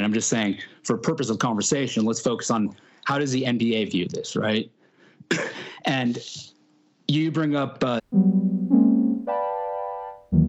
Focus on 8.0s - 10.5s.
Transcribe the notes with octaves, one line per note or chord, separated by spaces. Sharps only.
F#3 G3 B3
G#3 A#3 C4 C#4
B4 D5 F5 G5 A5 B5
D#2 D#3 E3 F#3 A#3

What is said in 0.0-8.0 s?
I'm just saying, for purpose of conversation, let's focus on how does the NBA view this, right? and you bring up uh,